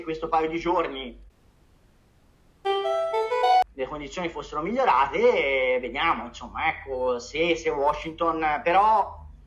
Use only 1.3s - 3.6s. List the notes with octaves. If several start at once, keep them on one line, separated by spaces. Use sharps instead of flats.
G4
E5
A4
B4
F#5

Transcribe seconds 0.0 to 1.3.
questo paio di giorni